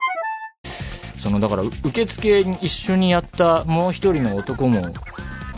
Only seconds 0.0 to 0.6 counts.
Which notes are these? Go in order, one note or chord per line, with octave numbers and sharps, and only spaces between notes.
C6
F#5
E5
A5